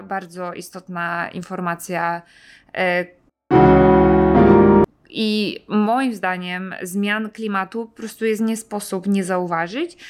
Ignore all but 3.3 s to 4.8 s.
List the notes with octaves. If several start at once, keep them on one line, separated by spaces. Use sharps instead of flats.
C#2 C#3 E3 F#4
G#2 D#3 G3 A#3 F4